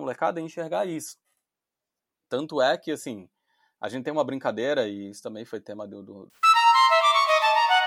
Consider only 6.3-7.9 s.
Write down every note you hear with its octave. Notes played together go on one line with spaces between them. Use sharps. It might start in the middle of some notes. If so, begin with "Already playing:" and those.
E6
A#5
C6
E5
D6
C#6
D#5
A5
A#5
F#5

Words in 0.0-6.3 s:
molecada enxergar isso. Tanto é que, assim, a gente tem uma brincadeira, e isso também foi tema de,